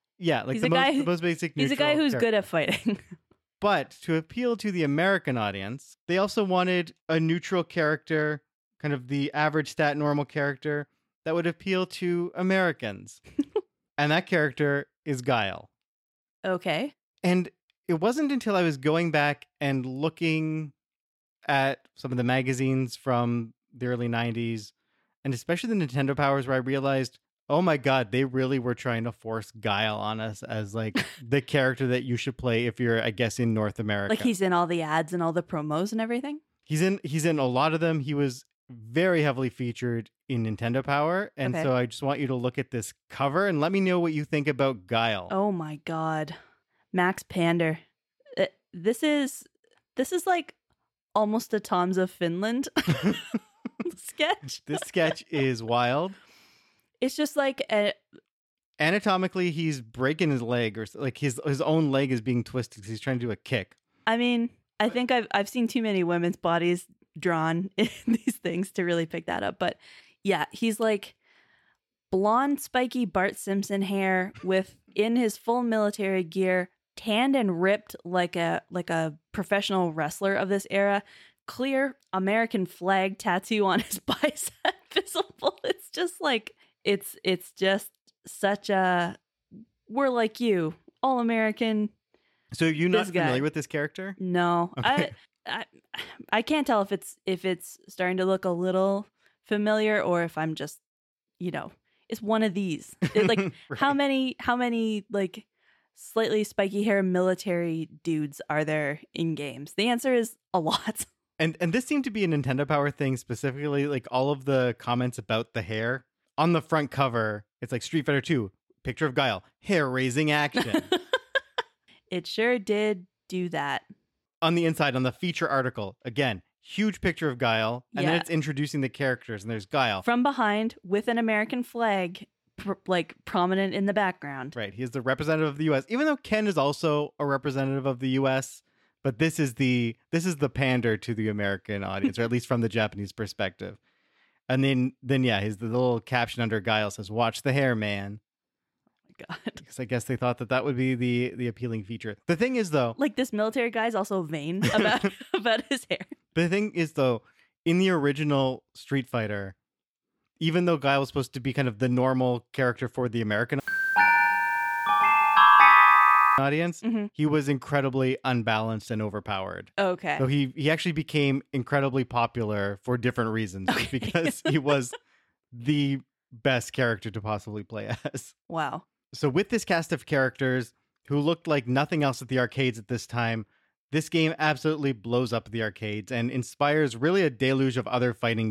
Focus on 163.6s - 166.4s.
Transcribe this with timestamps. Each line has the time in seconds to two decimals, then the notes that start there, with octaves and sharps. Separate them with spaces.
163.68 G6
163.96 G#5 A#5 F#6 A6 D7
164.86 G#5 D6
165.01 G#5 A5 C7 E7
165.36 B5 C#6 D6 E6 G6 G#6
165.59 G#5 D#6 A6 B6 C#7 D#7